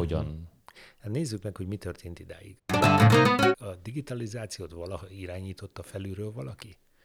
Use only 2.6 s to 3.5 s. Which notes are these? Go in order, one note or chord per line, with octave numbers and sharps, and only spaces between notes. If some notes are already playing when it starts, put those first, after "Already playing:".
F#2 D4
G2 D3 E5
F2 A2 C#3
C3 A#3 D#4
B3
C#4 F#4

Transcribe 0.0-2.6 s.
hogyan Hát nézzük meg, hogy mi történt idáig.